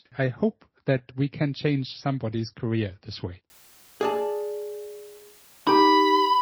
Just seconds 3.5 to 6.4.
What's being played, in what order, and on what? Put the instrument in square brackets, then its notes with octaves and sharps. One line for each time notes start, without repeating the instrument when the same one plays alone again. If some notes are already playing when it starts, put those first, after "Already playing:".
[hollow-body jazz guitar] G#4 D5 A5
[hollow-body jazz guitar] D#4 G4 [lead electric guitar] B5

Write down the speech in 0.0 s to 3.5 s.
I hope that we can change somebody's career this way.